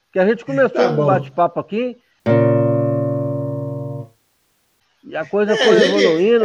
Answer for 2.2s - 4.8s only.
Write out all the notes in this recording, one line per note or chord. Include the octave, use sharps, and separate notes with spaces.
A#2 C#3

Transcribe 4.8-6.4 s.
e a coisa é, foi gente, evoluindo.